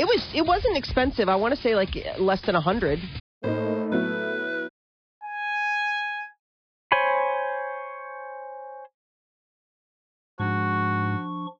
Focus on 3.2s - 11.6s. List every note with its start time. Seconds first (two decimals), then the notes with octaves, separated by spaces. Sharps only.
3.44 A2 A3 A#3 D#4 C5
3.92 F#3 B3 E4 B4
5.24 G#5
6.92 C5 C#5 G#5 B5
10.40 G#2 F3 D4 F#4 C#6